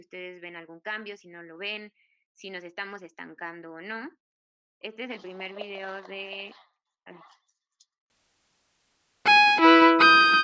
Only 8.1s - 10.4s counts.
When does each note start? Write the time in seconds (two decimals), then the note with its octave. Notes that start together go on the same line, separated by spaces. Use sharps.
9.26 G#5
9.61 E4 B4
10.00 D#6 G6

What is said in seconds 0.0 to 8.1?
ustedes ven algún cambio, si no lo ven, si nos estamos estancando o no. Este es el primer video de,